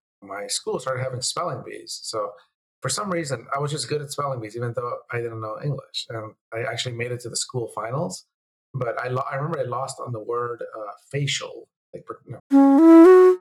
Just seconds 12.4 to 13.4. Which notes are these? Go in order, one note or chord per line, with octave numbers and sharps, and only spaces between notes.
C#4
E4
F#4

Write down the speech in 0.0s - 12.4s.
my school started having spelling bees, so for some reason, I was just good at spelling bees, even though I didn't know English. And I actually made it to the school finals. But I, lo- I remember I lost on the word uh, facial, like you know,